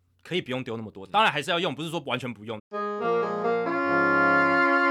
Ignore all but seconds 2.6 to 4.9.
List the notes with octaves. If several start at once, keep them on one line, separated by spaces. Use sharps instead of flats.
G#3
A#2 F3 A#3
G#3
A#3
C#4 F4
G#2 F3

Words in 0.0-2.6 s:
可以不用丢那么多，当然还是要用，不是说完全不用。